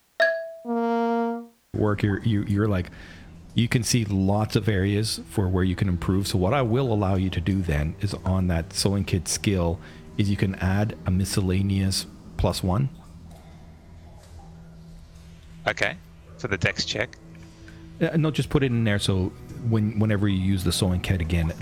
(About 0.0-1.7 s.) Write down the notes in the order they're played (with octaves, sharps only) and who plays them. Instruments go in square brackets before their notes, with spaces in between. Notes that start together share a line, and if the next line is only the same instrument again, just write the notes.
[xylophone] E5 G#6
[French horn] A#3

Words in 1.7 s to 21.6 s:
work, you're you, you're like, you can see lots of areas for where you can improve. So what I will allow you to do then is on that sewing kit skill, is you can add a miscellaneous plus one. Okay. For the dex check. Uh, no, just put it in there. So when whenever you use the sewing kit again, at